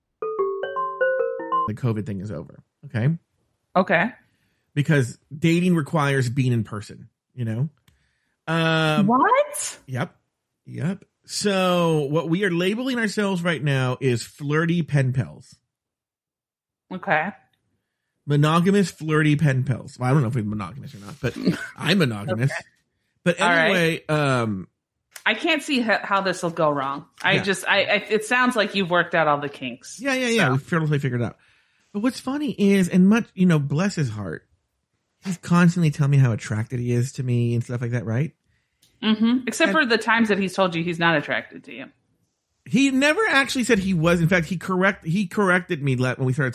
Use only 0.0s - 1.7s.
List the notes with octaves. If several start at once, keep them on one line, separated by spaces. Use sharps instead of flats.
A4
G4
C#5
C6
C5
A#4
E4
C6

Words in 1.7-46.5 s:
the COVID thing is over. Okay, Okay. because dating requires being in person. You know. Um. what? Yep. Yep. So what we are labeling ourselves right now is flirty pen pals. Okay. monogamous flirty pen pals. Well, I don't know if we're monogamous or not, but I'm monogamous. But All right. anyway, um, I can't see how, this will go wrong. I Yeah. just, I, I, it sounds like you've worked out all the kinks. yeah, yeah, yeah. So- We've totally figured it out. But what's funny is, and much, you know, bless his heart, he's constantly telling me how attracted he is to me and stuff like that, right? Mm-hmm. Except And- for the times that he's told you he's not attracted to you. He never actually said he was. In fact, he correct he corrected me when we started